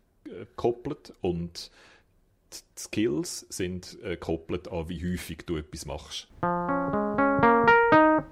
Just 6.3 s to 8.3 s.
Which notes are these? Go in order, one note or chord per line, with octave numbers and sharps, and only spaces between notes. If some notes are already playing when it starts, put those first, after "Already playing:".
F3
C#4
G#3
C#4
A#3
A#4
D#4